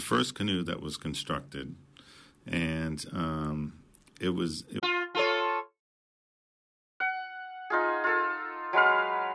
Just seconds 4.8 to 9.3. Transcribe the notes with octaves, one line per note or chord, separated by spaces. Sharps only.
F4
F4 A4 C#5
F#5
D#4 F4 G#4
F4 A4
F#3 G#3 B4 F5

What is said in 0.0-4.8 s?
first canoe that was constructed, and um, it was it